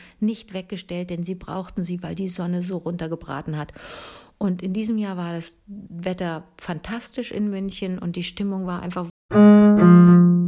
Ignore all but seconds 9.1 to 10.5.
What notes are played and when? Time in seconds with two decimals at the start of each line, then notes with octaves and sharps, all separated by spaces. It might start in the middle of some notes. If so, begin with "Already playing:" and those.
9.32 G#3
9.77 F3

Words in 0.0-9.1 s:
nicht weggestellt, denn sie brauchten sie, weil die Sonne so runtergebraten hat. Und in diesem Jahr war das Wetter fantastisch in München und die Stimmung war einfach